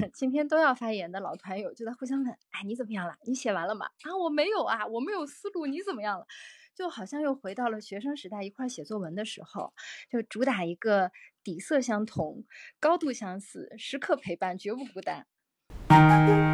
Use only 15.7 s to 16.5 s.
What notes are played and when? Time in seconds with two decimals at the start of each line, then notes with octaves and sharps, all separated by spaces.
15.90 D#3 A#5
16.09 G#5
16.27 G#4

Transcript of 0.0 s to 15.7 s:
今天都要发言的老团友就在互相问：“哎，你怎么样了？你写完了吗？”啊，我没有啊，我没有思路。你怎么样了？就好像又回到了学生时代一块写作文的时候，就主打一个底色相同、高度相似、时刻陪伴、绝不孤单。